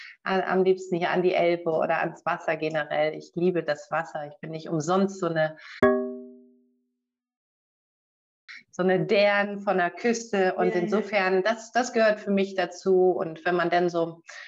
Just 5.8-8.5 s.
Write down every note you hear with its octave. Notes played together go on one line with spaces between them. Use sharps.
B3 G4 D#5 C#6 G#6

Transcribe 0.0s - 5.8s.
An- Am liebsten hier an die Elbe oder ans Wasser generell. Ich liebe das Wasser. Ich bin nicht umsonst so eine,